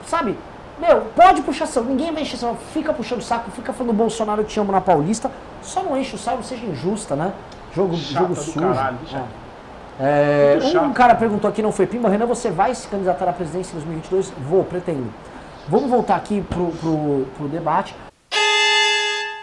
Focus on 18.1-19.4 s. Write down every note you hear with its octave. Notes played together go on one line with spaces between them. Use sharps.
G#4 A5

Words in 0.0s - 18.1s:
Sabe? Meu, pode puxar saco, ninguém vai encher saco, fica puxando saco, fica falando Bolsonaro eu te amo na Paulista, só não enche o saco, seja injusta, né? Jogo, Chata jogo sujo. caralho. É, Muito um cara perguntou aqui, não foi Pimba, Renan, você vai se candidatar à presidência em 2022? Vou, pretendo. Vamos voltar aqui pro, pro, pro debate.